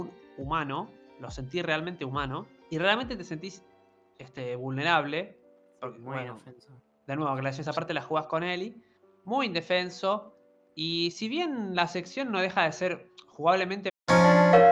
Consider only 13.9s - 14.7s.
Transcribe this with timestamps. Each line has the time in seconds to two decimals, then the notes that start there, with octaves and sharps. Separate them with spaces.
14.09 F3 C#4 D#4
14.24 D4
14.53 F4 A#4 C#5 F5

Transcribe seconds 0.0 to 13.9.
un humano, lo sentí realmente humano, y realmente te sentís este, vulnerable. Porque, muy bueno, De nuevo, que esa parte la jugás con Eli, muy indefenso, y si bien la sección no deja de ser jugablemente